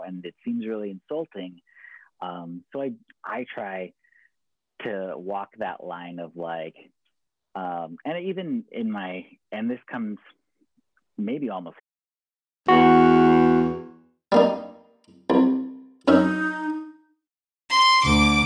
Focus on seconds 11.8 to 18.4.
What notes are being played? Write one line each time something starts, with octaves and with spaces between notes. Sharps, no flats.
E2 F#4
G3 A#3 D#4
C2
F#2 C#4 D#4 E5
C6
D2 D6